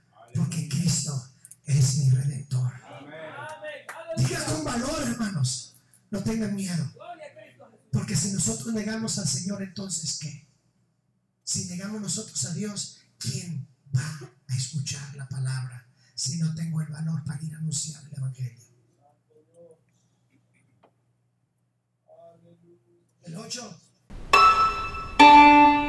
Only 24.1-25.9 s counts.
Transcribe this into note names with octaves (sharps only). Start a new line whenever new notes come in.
E6
D4